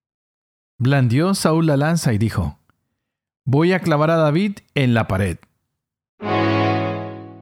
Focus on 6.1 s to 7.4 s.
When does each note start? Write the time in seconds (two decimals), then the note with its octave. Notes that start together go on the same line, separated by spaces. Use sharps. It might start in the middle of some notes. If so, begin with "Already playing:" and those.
6.24 G#2 E3 G#3 C#4 F#4